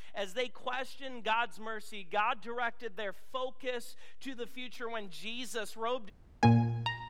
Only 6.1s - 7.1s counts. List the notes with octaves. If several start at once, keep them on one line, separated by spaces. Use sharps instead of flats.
A#2 A#3 G#5
A#5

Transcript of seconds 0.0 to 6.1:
As they questioned God's mercy, God directed their focus to the future when Jesus, robed